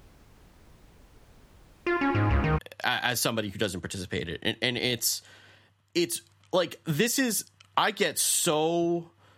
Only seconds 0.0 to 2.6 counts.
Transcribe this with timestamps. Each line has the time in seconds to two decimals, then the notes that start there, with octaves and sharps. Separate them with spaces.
1.87 F4
2.01 C#4
2.15 G#2
2.30 C#2
2.44 D#3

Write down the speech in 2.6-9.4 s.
as somebody who doesn't participate in and, and it's it's like this is I get so